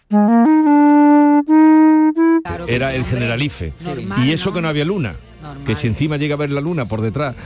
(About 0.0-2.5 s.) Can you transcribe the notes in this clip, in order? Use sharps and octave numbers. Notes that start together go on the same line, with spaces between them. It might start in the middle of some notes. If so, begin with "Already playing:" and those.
G#3
A#3
D#4
D#4
D4
D#4
E4